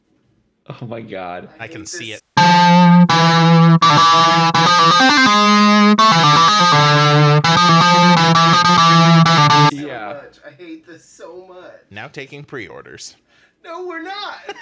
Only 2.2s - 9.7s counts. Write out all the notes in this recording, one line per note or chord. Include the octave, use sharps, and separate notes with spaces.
F3
E3
E3
D3
E3
E3
F3
E3
F3
C4
D4
C4
G#3
A3
E3
D3
E3
G#3
F3
D3
E3
F3
E3
F3
E3
E3
F3
F3
E3
E3
D3
D3